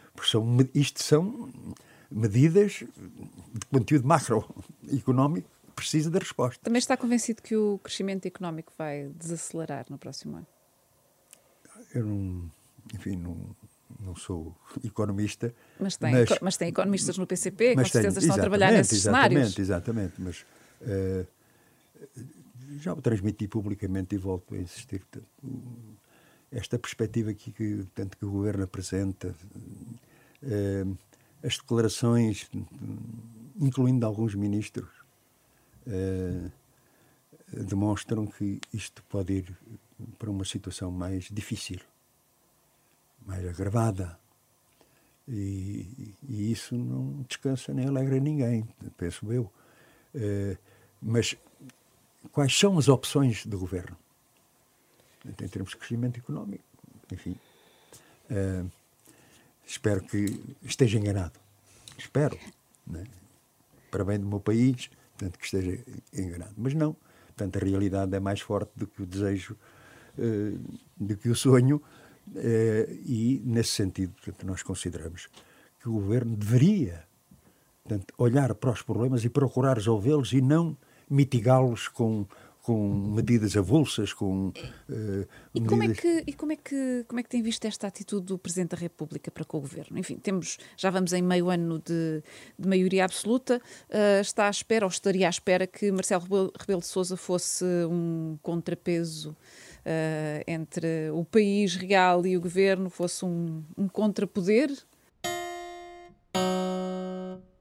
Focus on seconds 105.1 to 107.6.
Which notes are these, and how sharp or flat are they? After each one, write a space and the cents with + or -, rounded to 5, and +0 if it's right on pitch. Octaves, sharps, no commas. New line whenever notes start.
F4 +5 D#5 +0
F#3 +0 D#4 +0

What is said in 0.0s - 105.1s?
porque são, isto são medidas de conteúdo macroeconómico que precisa da resposta. Também está convencido que o crescimento económico vai desacelerar no próximo ano? Eu não, enfim, não, não sou economista. Mas tem, mas, mas tem economistas no PCP que com certeza estão a trabalhar nesses exatamente, cenários. Exatamente, mas uh, já o transmiti publicamente e volto a insistir. esta perspectiva aqui que, tanto que o governo apresenta, uh, as declarações, incluindo de alguns ministros, uh, demonstram que isto pode ir para uma situação mais difícil, mais agravada. E, e isso não descansa nem alegra ninguém, penso eu. Uh, mas quais são as opções do governo? Em termos de crescimento económico, enfim. Uh, espero que esteja enganado. Espero. Né? Para bem do meu país, tanto que esteja enganado. Mas não. Portanto, a realidade é mais forte do que o desejo, uh, do que o sonho. Uh, e, nesse sentido, portanto, nós consideramos que o governo deveria portanto, olhar para os problemas e procurar resolvê-los e não mitigá-los com com medidas avulsas, com uh, e medidas... como é que e como é que como é que tem visto esta atitude do Presidente da República para com o Governo? Enfim, temos já vamos em meio ano de, de maioria absoluta. Uh, está à espera ou estaria à espera que Marcelo Rebelo de Sousa fosse um contrapeso uh, entre o país real e o Governo, fosse um, um contrapoder